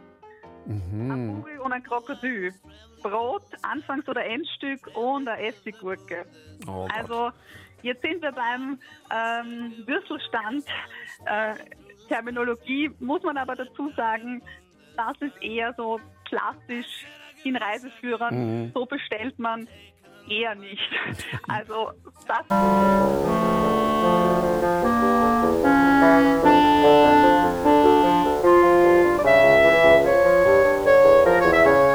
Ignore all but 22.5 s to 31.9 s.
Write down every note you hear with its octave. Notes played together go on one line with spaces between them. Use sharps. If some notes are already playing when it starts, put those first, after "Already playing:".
Already playing: F3 G3
D2
C#3
C#2
F3 A3
C#2
D3
D2
F3
D2
F3
F3
G2 A#3
G2
D3
E2
F3 C#4
E2
E3
E3
F2 D4
F2
D3
F2
F3
F2
D3 D4
D2
F3
D2
F3 F4
F3
G2
G2
D5
C#3 E5
C#2
E3
C#2
F3 C#5
F3
G2
G2
D3 C#5
E2
F3 A#4
C#5
E2
E5
C#3 C#5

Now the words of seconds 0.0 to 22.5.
mhm. einem Kugel und einem Krokodil. Brot, Anfangs- oder Endstück und eine Essiggurke. Oh also jetzt sind wir beim ähm, Würstelstand. Äh, Terminologie muss man aber dazu sagen, das ist eher so klassisch in Reiseführern. Mhm. So bestellt man eher nicht. Also das